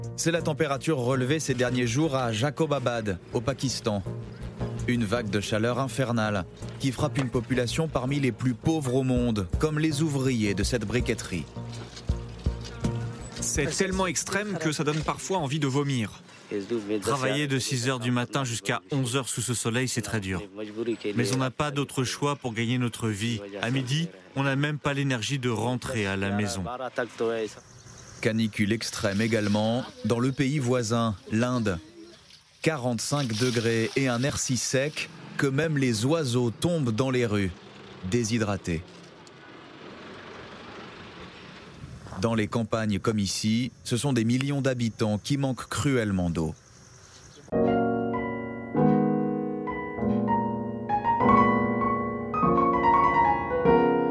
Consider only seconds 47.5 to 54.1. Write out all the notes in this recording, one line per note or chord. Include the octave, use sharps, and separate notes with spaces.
A#2 F#3 A#3 C#4 D#5
F5
B5
D#3 G#3 B3
B5
A#2 G#3 B3
A#5
G#5
A#5
A#2 G#3 B3 B5
C#6
B5
C#6
D#6
F3 A#3 C#4 C#6
C#6
B5
A#5
C#6
B5
A#5
G#5
B4
C#3 F3 B3 A#4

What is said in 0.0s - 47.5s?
C'est la température relevée ces derniers jours à Jacobabad, au Pakistan. Une vague de chaleur infernale qui frappe une population parmi les plus pauvres au monde, comme les ouvriers de cette briqueterie. C'est tellement extrême que ça donne parfois envie de vomir. Travailler de 6 h du matin jusqu'à 11 h sous ce soleil, c'est très dur. Mais on n'a pas d'autre choix pour gagner notre vie. À midi, on n'a même pas l'énergie de rentrer à la maison. Canicule extrême également dans le pays voisin, l'Inde. 45 degrés et un air si sec que même les oiseaux tombent dans les rues, déshydratés. Dans les campagnes comme ici, ce sont des millions d'habitants qui manquent cruellement d'eau.